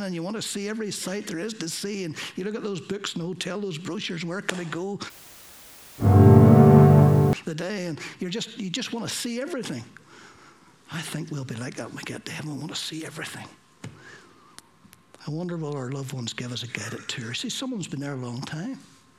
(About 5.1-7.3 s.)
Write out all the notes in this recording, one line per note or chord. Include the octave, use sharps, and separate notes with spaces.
G2 A#2 D3 A3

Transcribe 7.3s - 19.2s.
the day? And you're just, you just want to see everything. I think we'll be like that when we get to heaven. We want to see everything. I wonder will our loved ones give us a guided tour? See, someone's been there a long time.